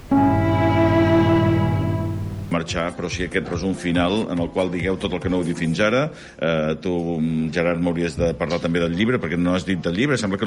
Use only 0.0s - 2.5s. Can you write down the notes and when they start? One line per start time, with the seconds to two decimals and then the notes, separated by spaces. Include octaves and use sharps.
0.11 G#1 G2 A#2 C#4 E4